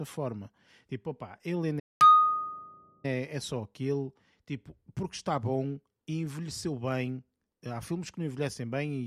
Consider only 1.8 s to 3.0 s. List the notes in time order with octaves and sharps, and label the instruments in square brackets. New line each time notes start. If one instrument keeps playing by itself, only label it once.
[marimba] D#6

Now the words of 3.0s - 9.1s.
é, é só aquilo, tipo, porque está bom e envelheceu bem. Há filmes que não envelhecem bem